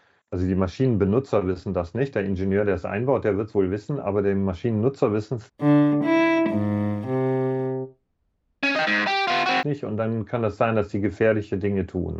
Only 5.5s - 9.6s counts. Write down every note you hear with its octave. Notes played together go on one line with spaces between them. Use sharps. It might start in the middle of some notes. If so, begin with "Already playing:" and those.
D3
E4
G#2
C3
C#4
D#5 G5
G#2
G4
B3 F4
C4 F#4